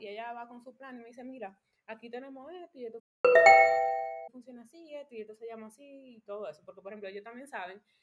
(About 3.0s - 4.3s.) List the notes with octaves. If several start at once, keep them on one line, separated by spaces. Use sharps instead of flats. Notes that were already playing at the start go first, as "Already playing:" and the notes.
B4
E5
G5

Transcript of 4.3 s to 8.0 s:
funciona así, esto y esto se llama así y todo eso. Porque, por ejemplo, ellos también saben